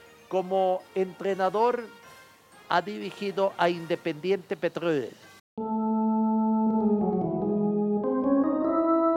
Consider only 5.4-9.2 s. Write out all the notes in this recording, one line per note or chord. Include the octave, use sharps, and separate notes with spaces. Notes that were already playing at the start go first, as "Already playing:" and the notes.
A3
A3
G#3
F#3
F#3
E3
G#3
C4
C#4
D#4
E4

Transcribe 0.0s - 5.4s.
Como entrenador ha dirigido a Independiente Petrolero,